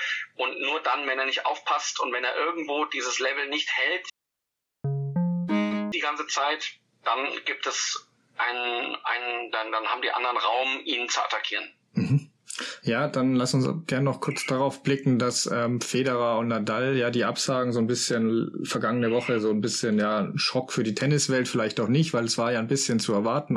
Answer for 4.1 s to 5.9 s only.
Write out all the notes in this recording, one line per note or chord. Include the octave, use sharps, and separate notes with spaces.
C#3
F3
G#3 D#4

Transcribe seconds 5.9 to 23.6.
die ganze Zeit, dann gibt es einen, einen dann, dann haben die anderen Raum, ihn zu attackieren. Mhm. Ja, dann lass uns gerne noch kurz darauf blicken, dass ähm, Federer und Nadal ja die Absagen so ein bisschen vergangene Woche so ein bisschen ja Schock für die Tenniswelt vielleicht auch nicht, weil es war ja ein bisschen zu erwarten.